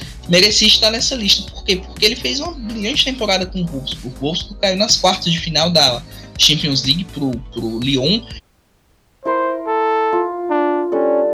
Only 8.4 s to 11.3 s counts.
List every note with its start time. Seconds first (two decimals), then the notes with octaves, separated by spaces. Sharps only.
9.25 E4 A#4 C5 C6
9.67 A4
10.13 F4
10.50 D4
10.92 G3 C#4 D4 A4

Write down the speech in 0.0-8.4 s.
merecia estar nessa lista. Por quê? Porque ele fez uma brilhante temporada com o Wolfsburg. O Wolfsburg caiu nas quartas de final da Champions League pro, pro Lyon,